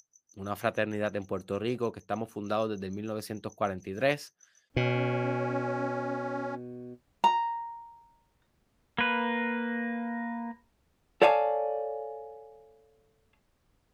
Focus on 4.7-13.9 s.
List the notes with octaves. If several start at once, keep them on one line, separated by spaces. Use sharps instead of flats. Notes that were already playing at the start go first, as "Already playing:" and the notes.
B2 C#4
A#5
A#3 B4
A4 C#5 D5 F5 G#5 A5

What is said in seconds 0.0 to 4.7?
Una fraternidad en Puerto Rico que estamos fundados desde 1943